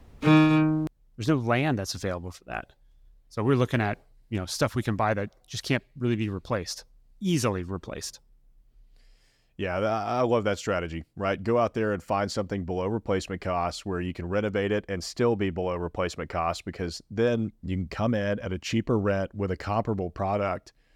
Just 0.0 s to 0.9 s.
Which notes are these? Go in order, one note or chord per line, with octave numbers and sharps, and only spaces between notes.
D#3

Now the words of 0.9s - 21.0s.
There's no land that's available for that. So we're looking at you know stuff we can buy that just can't really be replaced easily replaced yeah i love that strategy right go out there and find something below replacement costs where you can renovate it and still be below replacement costs because then you can come in at a cheaper rent with a comparable product